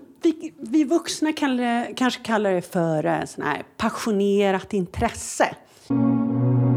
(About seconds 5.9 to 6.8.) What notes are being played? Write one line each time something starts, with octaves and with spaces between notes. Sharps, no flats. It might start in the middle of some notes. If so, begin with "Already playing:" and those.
Already playing: B2 A#3 C#4
B2 A#3 C#4